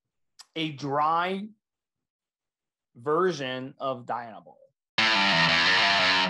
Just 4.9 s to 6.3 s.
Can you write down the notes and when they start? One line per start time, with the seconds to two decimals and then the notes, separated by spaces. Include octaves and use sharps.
4.99 A2
5.15 G2
5.32 E2
5.49 E2
5.66 F#2
5.77 A2
5.83 G2
6.00 F#2